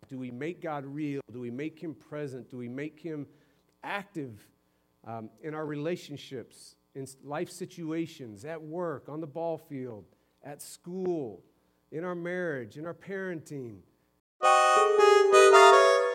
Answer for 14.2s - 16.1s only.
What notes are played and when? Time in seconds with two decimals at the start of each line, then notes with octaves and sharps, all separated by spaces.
14.43 F#4 C5 D#5 G5 C#6
14.76 G#4 A4
14.98 G4 G#4
15.33 G4 A4 B4 D#5
15.53 E5 F5 A#5 C#6 D#6 A6
15.72 B4 C#5